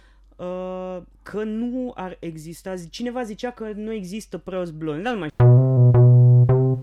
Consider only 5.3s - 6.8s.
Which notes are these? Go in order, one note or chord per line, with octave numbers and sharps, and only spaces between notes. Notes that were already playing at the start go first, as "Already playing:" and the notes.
B2
C3
B2
B2
C3